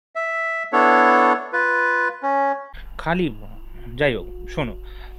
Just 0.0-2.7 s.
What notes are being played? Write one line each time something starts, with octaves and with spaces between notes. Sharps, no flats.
E5
B3 D4 E4 A4 C#5
F4 B4
C#4